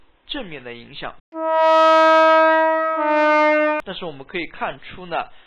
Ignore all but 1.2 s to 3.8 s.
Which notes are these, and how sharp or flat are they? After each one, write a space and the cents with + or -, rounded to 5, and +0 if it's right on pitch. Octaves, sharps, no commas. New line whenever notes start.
D#4 +45
D#4 -45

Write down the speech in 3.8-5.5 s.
但是我们可以看出呢，